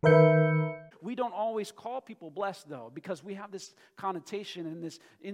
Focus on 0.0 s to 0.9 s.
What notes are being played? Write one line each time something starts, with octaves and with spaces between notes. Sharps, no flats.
D#3 A#4 B4 E5 G6 C#7